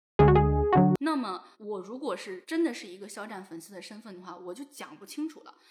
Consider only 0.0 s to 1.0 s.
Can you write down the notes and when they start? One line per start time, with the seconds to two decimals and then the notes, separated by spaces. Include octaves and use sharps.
0.19 D2 D3 G#3 G#4
0.28 F#4
0.36 G#4
0.73 D3 F#3 F#4